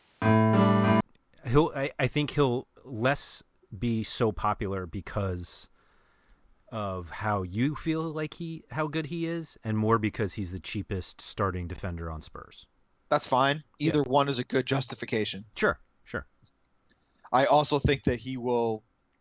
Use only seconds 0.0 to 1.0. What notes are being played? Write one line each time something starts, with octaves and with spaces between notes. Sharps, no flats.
A2
G3 D4
A2